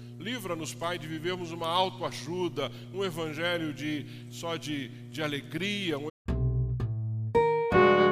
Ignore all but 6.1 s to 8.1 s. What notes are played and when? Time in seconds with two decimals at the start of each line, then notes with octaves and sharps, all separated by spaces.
6.28 B1 C3
6.80 A2
7.35 D#3 A#4
7.72 G2 C#3 F3 G#3 F#4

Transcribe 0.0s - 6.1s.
Livra-nos, Pai, de vivermos uma autoajuda, um evangelho de só de, de alegria, um